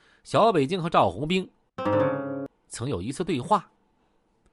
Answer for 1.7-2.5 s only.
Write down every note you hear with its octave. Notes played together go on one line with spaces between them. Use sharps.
C4
G#2
D3
C#3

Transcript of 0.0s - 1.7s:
小北京和赵红兵